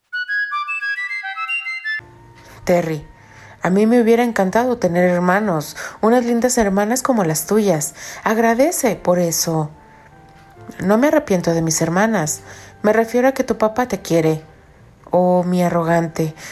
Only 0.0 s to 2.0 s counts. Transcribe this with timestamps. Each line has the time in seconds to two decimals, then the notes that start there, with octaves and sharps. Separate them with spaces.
0.13 F#6
0.28 G#6
0.52 D6
0.68 E7
0.81 G#6
0.97 B6
1.09 C7
1.23 G5
1.36 E6
1.48 F7
1.65 C7
1.84 A6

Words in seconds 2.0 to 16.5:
Terry, a mí me hubiera encantado tener hermanos, unas lindas hermanas como las tuyas. Agradece por eso. No me arrepiento de mis hermanas. Me refiero a que tu papá te quiere. Oh, mi arrogante,